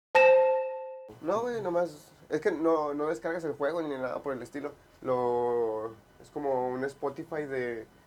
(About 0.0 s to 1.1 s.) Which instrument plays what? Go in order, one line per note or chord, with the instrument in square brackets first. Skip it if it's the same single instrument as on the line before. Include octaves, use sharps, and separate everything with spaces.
[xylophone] C5 A5 A#6 E7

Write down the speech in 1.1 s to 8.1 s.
No, güey, nomás. Es que no, no descargas el juego ni nada por el estilo. Lo, es como un Spotify de,